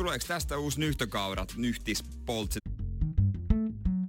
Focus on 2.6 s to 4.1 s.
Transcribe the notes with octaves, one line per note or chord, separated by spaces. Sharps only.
G1
F1
D#3
G2
F2
A3
G#1
F#3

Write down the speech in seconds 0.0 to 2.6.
tuleeko tästä uusi nyhtökaurat, nyhtis, poltsi